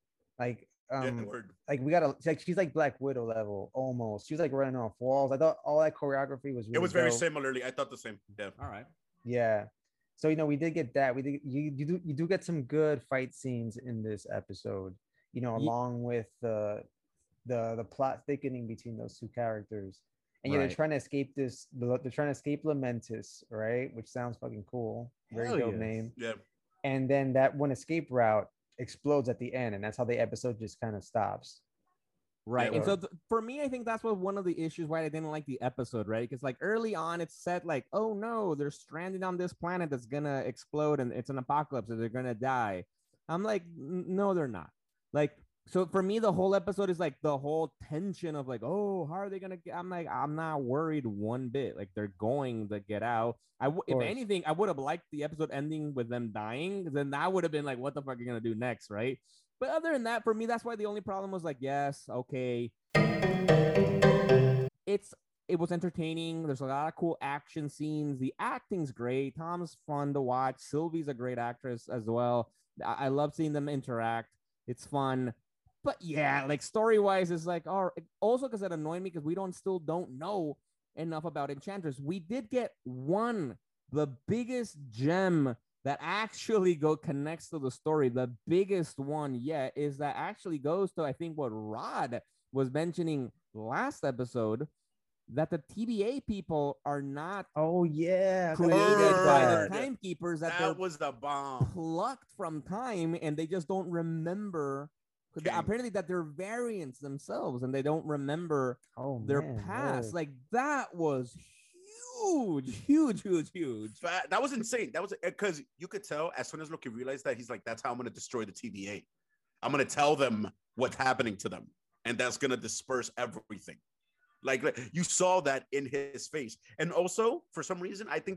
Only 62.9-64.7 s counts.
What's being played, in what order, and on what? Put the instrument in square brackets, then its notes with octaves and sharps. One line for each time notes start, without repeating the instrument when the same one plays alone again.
[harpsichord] A2 D#5 F5
F#3
D#3 D5 E5
G2
G3 C5 D5
C3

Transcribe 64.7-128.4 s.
it's it was entertaining. There's a lot of cool action scenes. The acting's great. Tom's fun to watch. Sylvie's a great actress as well. I, I love seeing them interact. It's fun. But yeah, like story wise, it's like, oh, also because it annoyed me because we don't still don't know enough about Enchantress. We did get one, the biggest gem that actually go connects to the story. The biggest one yet is that actually goes to I think what Rod was mentioning last episode that the TVA people are not Oh yeah. created heard by the timekeepers that, That was the bomb. plucked from time and they just don't remember Okay. apparently that they're variants themselves and they don't remember Oh their man, past word. like that was huge huge huge huge Fa- That was insane. That was eh, because you could tell as soon as Loki realized that he's like, "That's how I'm going to destroy the TVA. I'm going to tell them what's happening to them, and that's going to disperse everything." Like, like, you saw that in his face, and also for some reason, I think